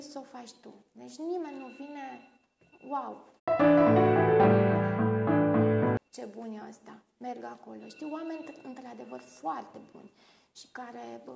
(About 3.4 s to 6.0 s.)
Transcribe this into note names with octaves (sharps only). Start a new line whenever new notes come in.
E5
E3 D4 D5
E4 E5
A2
F#4 F#5
E3 G4
A4
A2 G3 G4
E3
A2
E3 D4
A2
B2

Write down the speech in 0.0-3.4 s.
să o faci tu. Deci nimeni nu vine, wow,